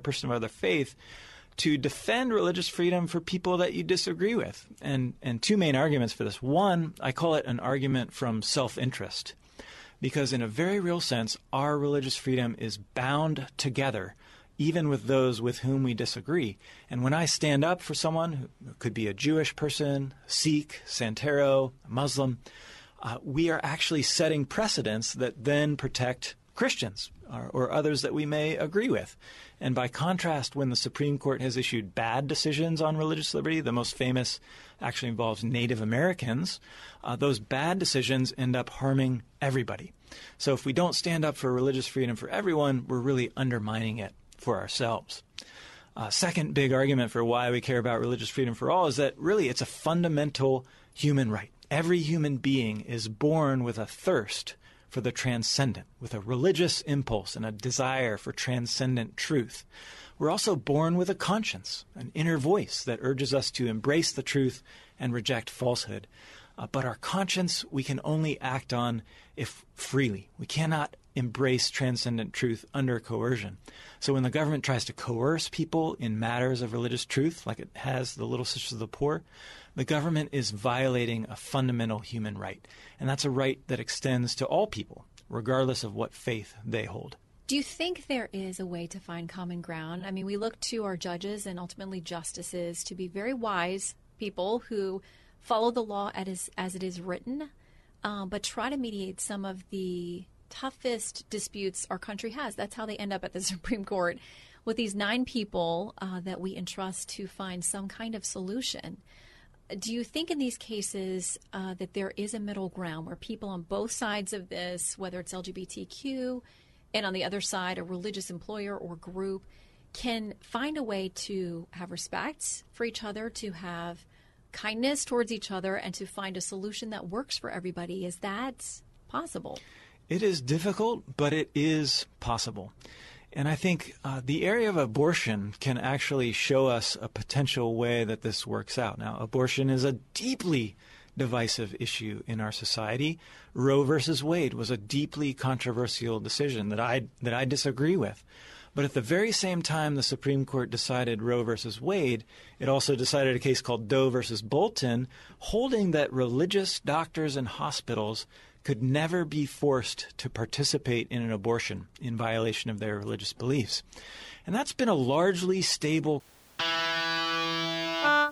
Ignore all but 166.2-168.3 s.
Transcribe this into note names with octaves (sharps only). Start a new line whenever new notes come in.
E3
D4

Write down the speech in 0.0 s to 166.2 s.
person of other faith, to defend religious freedom for people that you disagree with. And, and two main arguments for this. One, I call it an argument from self-interest. Because in a very real sense, our religious freedom is bound together even with those with whom we disagree. And when I stand up for someone who could be a Jewish person, Sikh, Santero, Muslim, uh, we are actually setting precedents that then protect Christians or, or, others that we may agree with. And by contrast, when the Supreme Court has issued bad decisions on religious liberty, the most famous actually involves Native Americans, uh, those bad decisions end up harming everybody. So if we don't stand up for religious freedom for everyone, we're really undermining it for ourselves. Uh, second big argument for why we care about religious freedom for all is that really it's a fundamental human right. Every human being is born with a thirst for the transcendent, with a religious impulse and a desire for transcendent truth. We're also born with a conscience, an inner voice that urges us to embrace the truth and reject falsehood. Uh, but our conscience we can only act on if freely. We cannot embrace transcendent truth under coercion. So when the government tries to coerce people in matters of religious truth, like it has the Little Sisters of the Poor, the government is violating a fundamental human right. And that's a right that extends to all people, regardless of what faith they hold. Do you think there is a way to find common ground? I mean, we look to our judges and ultimately justices to be very wise people who follow the law as, as it is written, um, but try to mediate some of the toughest disputes our country has. That's how they end up at the Supreme Court with these nine people uh, that we entrust to find some kind of solution. Do you think in these cases uh, that there is a middle ground where people on both sides of this, whether it's LGBTQ and on the other side, a religious employer or group, can find a way to have respect for each other, to have kindness towards each other, and to find a solution that works for everybody? Is that possible? It is difficult, but it is possible. And I think uh, the area of abortion can actually show us a potential way that this works out. Now, abortion is a deeply divisive issue in our society. Roe versus Wade was a deeply controversial decision that I that I disagree with. But at the very same time the Supreme Court decided Roe versus Wade, it also decided a case called Doe versus Bolton, holding that religious doctors and hospitals could never be forced to participate in an abortion in violation of their religious beliefs. And that's been a largely stable